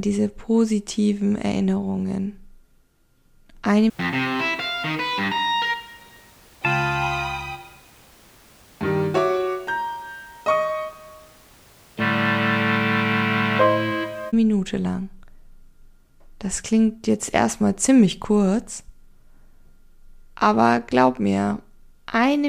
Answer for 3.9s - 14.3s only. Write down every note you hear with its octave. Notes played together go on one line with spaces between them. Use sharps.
F2
C3
E4
F5
D#3
B4
G2
A#5
A#4
C#2 F4 G5 A5 B5 D#6
G2 D#3 G3
F#4 C#5 E5 D6
A#5 G6
D#5 C#6 D#6
A2 D3 G3 A3
E4 C5 D#5 C6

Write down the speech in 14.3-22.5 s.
Minute lang. Das klingt jetzt erstmal ziemlich kurz, aber glaub mir, eine